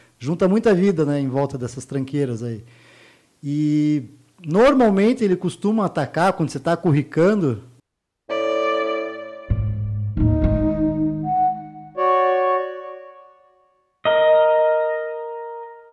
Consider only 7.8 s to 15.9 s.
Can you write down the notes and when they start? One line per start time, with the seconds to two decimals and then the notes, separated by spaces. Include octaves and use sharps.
8.29 A2 D5
9.50 G#2
10.17 D#2 A2 D#4
10.42 D#3 G#3
11.24 F#5
11.97 F#4 C#5 D5
14.05 A#4 D#5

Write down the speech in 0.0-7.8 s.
Junta muita vida, né? Em volta dessas tranqueiras aí. E normalmente ele costuma atacar quando você está curricando